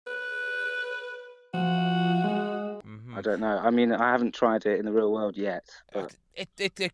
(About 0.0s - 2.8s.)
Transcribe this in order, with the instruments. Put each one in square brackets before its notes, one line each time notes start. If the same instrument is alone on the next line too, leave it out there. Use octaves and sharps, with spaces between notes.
[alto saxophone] B4
[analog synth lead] F3 [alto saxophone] F#4
[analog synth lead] G#3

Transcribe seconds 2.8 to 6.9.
Mhm. I don't know. I mean, I haven't tried it in the real world yet, but It, it it